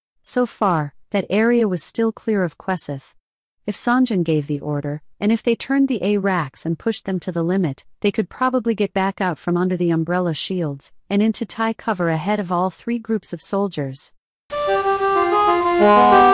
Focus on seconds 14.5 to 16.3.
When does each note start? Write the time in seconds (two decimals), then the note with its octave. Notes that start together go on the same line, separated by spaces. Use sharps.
14.52 D5
14.68 G4
14.85 G4
15.00 G4
15.15 F4
15.32 G#4
15.47 F4
15.64 F4
15.80 G#3
15.96 B3
16.11 G4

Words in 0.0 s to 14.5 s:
So far, that area was still clear of Quesoth. If Sanjan gave the order, and if they turned the A-racks and pushed them to the limit, they could probably get back out from under the umbrella shields, and into TIE cover ahead of all three groups of soldiers.